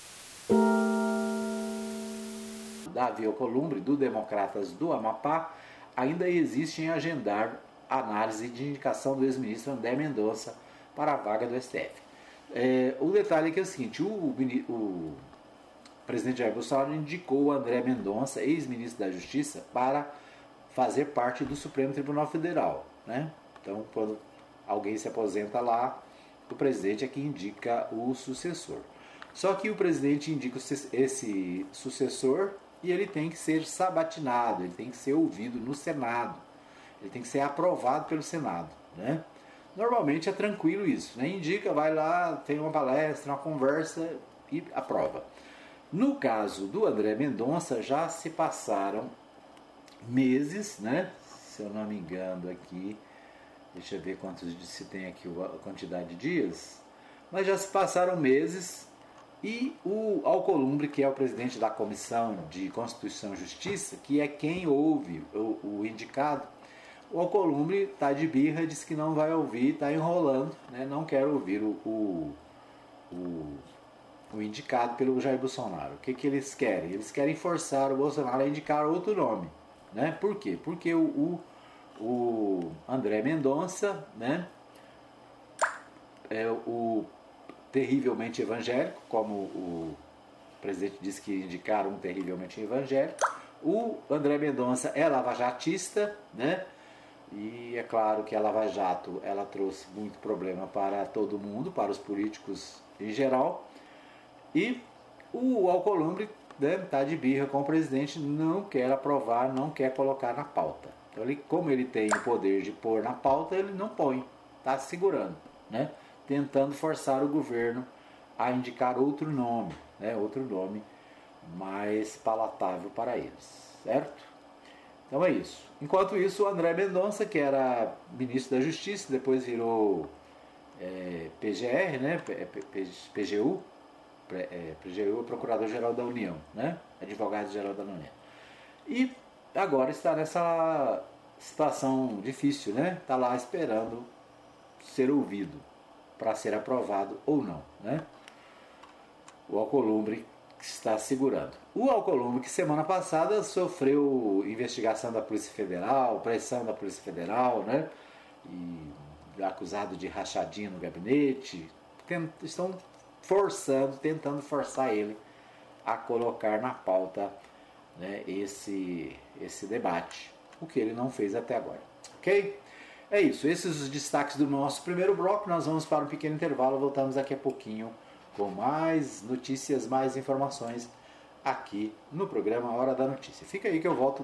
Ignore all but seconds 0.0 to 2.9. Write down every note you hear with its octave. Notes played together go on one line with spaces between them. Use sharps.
A3 G4 A#4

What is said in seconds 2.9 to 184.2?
Davi Alcolumbre, do Democratas do Amapá, ainda existe em agendar análise de indicação do ex-ministro André Mendonça para a vaga do STF. É, o detalhe é que é o seguinte: o, o presidente Jair Bolsonaro indicou o André Mendonça, ex-ministro da Justiça, para fazer parte do Supremo Tribunal Federal. Né? Então, quando alguém se aposenta lá, o presidente é que indica o sucessor. Só que o presidente indica esse sucessor e ele tem que ser sabatinado, ele tem que ser ouvido no Senado, ele tem que ser aprovado pelo Senado. Né? Normalmente é tranquilo isso, né? indica, vai lá, tem uma palestra, uma conversa e aprova. No caso do André Mendonça, já se passaram meses, né? se eu não me engano aqui, deixa eu ver quantos se tem aqui a quantidade de dias, mas já se passaram meses e o Alcolumbre, que é o presidente da Comissão de Constituição e Justiça, que é quem ouve o, o indicado, o Alcolumbre está de birra, diz que não vai ouvir, está enrolando, né? não quer ouvir o, o, o, o, indicado pelo Jair Bolsonaro. O que, que eles querem? Eles querem forçar o Bolsonaro a indicar outro nome. Né? Por quê? Porque o, o, o André Mendonça né? é o terrivelmente evangélico, como o presidente disse que indicaram um terrivelmente evangélico. O André Mendonça é lavajatista, né? E é claro que a Lava Jato ela trouxe muito problema para todo mundo, para os políticos em geral. E o Alcolumbre né, tá de birra com o presidente, não quer aprovar, não quer colocar na pauta. Então, ele, como ele tem o poder de pôr na pauta, ele não põe, está segurando, né? tentando forçar o governo a indicar outro nome, né? outro nome mais palatável para eles, certo? Então é isso. Enquanto isso, o André Mendonça, que era ministro da Justiça, depois virou é, PGR, né? PGU, PGU é Procurador-Geral da União, né? Advogado-Geral da União. E agora está nessa situação difícil, né? Está lá esperando ser ouvido para ser aprovado ou não, né? O Alcolumbre está segurando. O Alcolumbre, que semana passada sofreu investigação da Polícia Federal, pressão da Polícia Federal, né? E acusado de rachadinha no gabinete, estão forçando, tentando forçar ele a colocar na pauta né, esse, esse debate, o que ele não fez até agora. Ok? É isso, esses os destaques do nosso primeiro bloco. Nós vamos para um pequeno intervalo, voltamos daqui a pouquinho com mais notícias, mais informações aqui no programa Hora da Notícia. Fica aí que eu volto